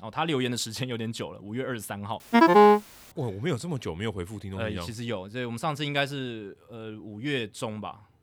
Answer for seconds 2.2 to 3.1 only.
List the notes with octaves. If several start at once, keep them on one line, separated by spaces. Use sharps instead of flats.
A#3
E4
F3
G#3